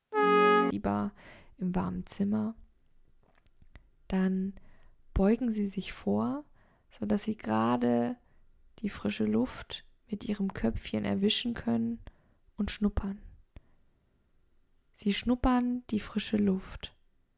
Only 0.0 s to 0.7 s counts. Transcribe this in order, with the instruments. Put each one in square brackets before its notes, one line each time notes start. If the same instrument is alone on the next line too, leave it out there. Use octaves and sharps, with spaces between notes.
[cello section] F#3 A#3 C#4 [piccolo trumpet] G#4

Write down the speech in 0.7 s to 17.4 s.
lieber im warmen Zimmer? Dann beugen sie sich vor, so dass sie gerade die frische Luft mit ihrem Köpfchen erwischen können und schnuppern. Sie schnuppern die frische Luft